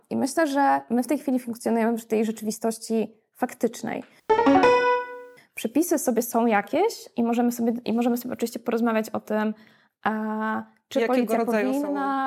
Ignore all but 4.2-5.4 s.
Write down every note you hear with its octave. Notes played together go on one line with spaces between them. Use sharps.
A4
A#4
C#4
F#4
B4